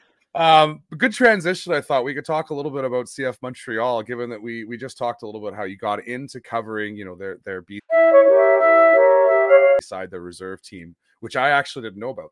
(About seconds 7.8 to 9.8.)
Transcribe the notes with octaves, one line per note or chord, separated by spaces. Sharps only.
E4 E5
C#5
G4 A#4 C#5
E5
E4 E5
G4 A#4 C#5
G4 E5
C#5 F5
C#5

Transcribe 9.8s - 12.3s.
side, their reserve team, which I actually didn't know about.